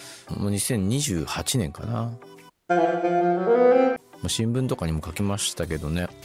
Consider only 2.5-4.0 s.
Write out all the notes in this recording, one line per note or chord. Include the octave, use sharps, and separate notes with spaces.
F3
E3
F3
F3
F3
F#3
A#3
B3
C4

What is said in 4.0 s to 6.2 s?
新聞とかにも書きましたけどね、